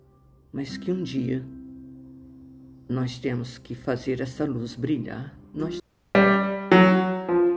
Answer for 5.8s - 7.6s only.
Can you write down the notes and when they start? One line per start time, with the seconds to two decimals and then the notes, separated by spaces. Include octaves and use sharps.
6.15 G3
6.72 F#3
7.29 F3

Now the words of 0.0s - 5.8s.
mas que um dia nós temos que fazer essa luz brilhar, nós